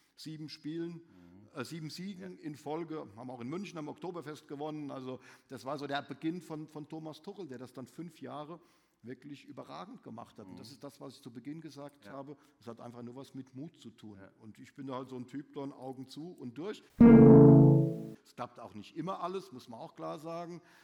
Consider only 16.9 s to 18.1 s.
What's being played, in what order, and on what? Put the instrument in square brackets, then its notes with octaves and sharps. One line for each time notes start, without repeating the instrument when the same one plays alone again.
[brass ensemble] C#3 E3 A3 [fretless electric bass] A#3